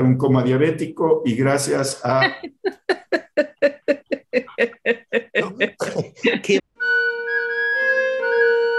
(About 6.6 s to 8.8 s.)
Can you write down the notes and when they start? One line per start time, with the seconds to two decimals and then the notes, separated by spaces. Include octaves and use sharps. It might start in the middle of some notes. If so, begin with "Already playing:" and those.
6.80 A#4 F#6
7.27 G#6
7.38 F#6
7.49 G#6
7.75 C5
8.21 A#4 F#6
8.32 G#6
8.41 F#6